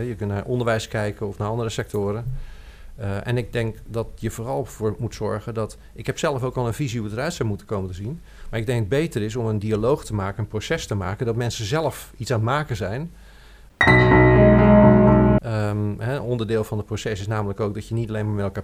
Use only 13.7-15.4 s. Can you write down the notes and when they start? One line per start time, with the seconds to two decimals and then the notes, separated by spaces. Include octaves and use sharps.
13.81 A#6
13.87 B1 B6
14.11 B1
14.36 G#3
14.59 G#3
14.83 B1
15.07 B1